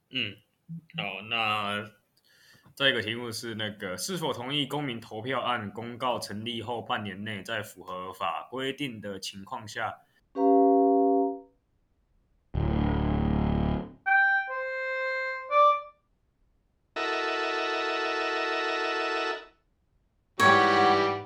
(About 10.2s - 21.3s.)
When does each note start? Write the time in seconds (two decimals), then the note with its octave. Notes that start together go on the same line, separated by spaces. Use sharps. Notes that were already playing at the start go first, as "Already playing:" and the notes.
10.35 C#4 G4 B4 F5 A#5
12.55 D1
14.07 G5
14.50 C5
15.51 D5
16.96 E4 F#4 A4 A#4 D#5 E5
20.40 G#2 E3 G3 G4 C#5 F#5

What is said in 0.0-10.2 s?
嗯，好，那再一个题目是那个是否同意公民投票案公告成立后半年内，在符合法规定的情况下，